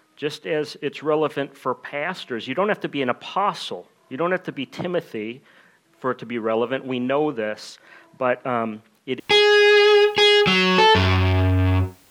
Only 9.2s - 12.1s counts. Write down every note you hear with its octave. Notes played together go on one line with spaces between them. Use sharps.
G#4
G#4
F#3
A4
F#2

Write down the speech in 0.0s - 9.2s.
just as it's relevant for pastors. You don't have to be an apostle, you don't have to be Timothy for it to be relevant. We know this, but um, it